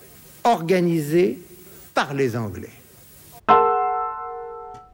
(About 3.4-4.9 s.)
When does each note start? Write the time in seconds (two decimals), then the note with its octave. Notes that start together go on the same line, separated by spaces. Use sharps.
3.49 G#4 A#4 F#5 A5 C6 E6